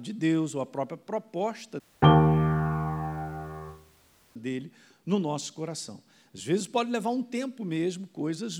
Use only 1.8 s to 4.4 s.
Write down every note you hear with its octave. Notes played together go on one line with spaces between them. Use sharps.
D#2 D#3 F5 A5 D6 G7